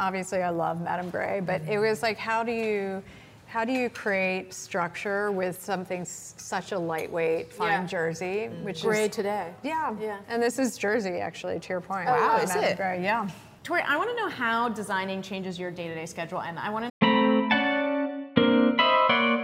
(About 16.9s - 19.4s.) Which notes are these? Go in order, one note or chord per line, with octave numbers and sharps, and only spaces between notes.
A3 C4 A#5 B5
C#4 D5 F#5 A5
A#3 C4 D4 A#4
C5 D#5 E5 B5
A#3 C#5 D5 F#5 C6